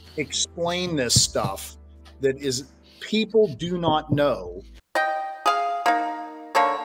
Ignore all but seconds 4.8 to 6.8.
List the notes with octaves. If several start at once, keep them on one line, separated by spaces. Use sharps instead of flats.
D#5 G5
G#4 F5
A#3 D#4
D3 A#3 A4 C#5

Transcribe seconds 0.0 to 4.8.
explain this stuff that is people do not know